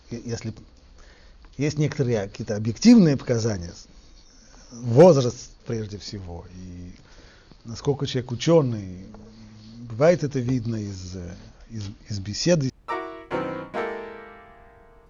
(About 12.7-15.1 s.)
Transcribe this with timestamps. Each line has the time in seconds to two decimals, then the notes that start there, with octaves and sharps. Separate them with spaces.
12.88 E4 F#4 A#4 A#5 D6 E6
13.31 F#2 B2 D#3 E3 B3 C4
13.74 G#3 A#3 E4 G4 A4 A#4